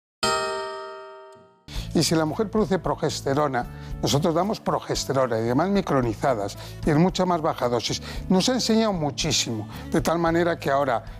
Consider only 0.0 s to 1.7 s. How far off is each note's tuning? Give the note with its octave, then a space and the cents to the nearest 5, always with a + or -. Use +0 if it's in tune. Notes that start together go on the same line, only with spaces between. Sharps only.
G4 +0 A#4 -15 D#5 +30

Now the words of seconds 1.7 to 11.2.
Y si la mujer produce progesterona, nosotros damos progesterona y además micronizadas y en mucha más baja dosis. Nos ha enseñado muchísimo, de tal manera que ahora